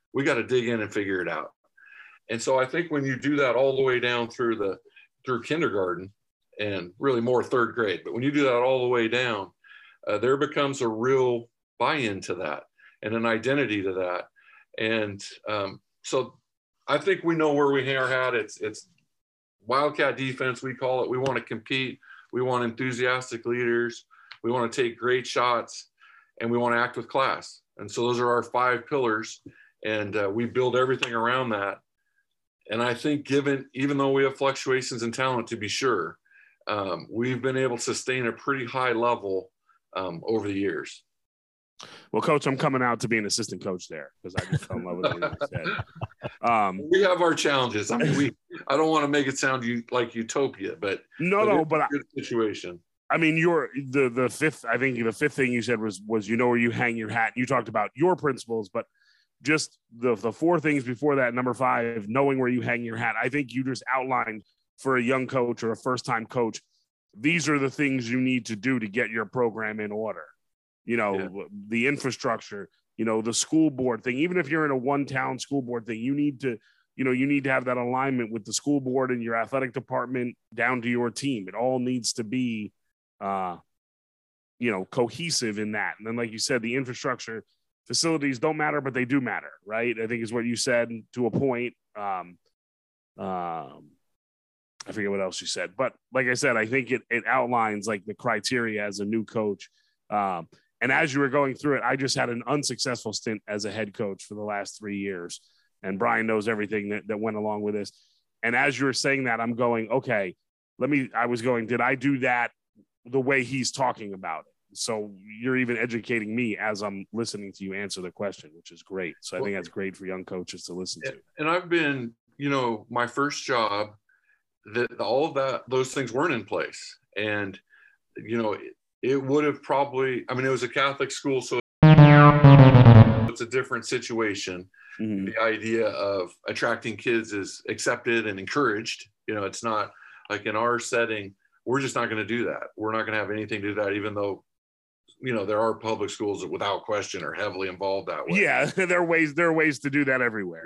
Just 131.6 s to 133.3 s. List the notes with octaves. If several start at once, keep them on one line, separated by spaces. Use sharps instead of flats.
D#3
D3
C#3
C3
B2
A#2
A2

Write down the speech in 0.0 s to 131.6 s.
We got to dig in and figure it out. And so I think when you do that all the way down through the through kindergarten, and really more third grade. But when you do that all the way down, uh, there becomes a real buy in to that and an identity to that. And um, so I think we know where we hang our hat. It's, it's Wildcat defense, we call it. We want to compete, we want enthusiastic leaders, we want to take great shots, and we want to act with class. And so those are our five pillars. And uh, we build everything around that. And I think, given even though we have fluctuations in talent, to be sure, um, we've been able to sustain a pretty high level um, over the years. Well, coach, I'm coming out to be an assistant coach there because I just fell in love with what you said. Um, we have our challenges. I mean, we. I don't want to make it sound you like utopia, but no, but no, but good I, situation. I mean, your the the fifth. I think the fifth thing you said was was you know where you hang your hat. You talked about your principles, but just the the four things before that. Number five, knowing where you hang your hat. I think you just outlined for a young coach or a first time coach, these are the things you need to do to get your program in order. You know, yeah. the infrastructure, you know, the school board thing. Even if you're in a one town school board thing, you need to, you know, you need to have that alignment with the school board and your athletic department down to your team. It all needs to be, uh, you know, cohesive in that. And then, like you said, the infrastructure facilities don't matter, but they do matter, right? I think is what you said to a point. Um, um, I forget what else you said, but like I said, I think it it outlines like the criteria as a new coach. Um, and as you were going through it, I just had an unsuccessful stint as a head coach for the last three years, and Brian knows everything that, that went along with this. And as you were saying that, I'm going, okay, let me. I was going, did I do that the way he's talking about it? So you're even educating me as I'm listening to you answer the question, which is great. So I think that's great for young coaches to listen to. And I've been, you know, my first job that all of that those things weren't in place. And you know it, it, would have probably i mean it was a catholic school so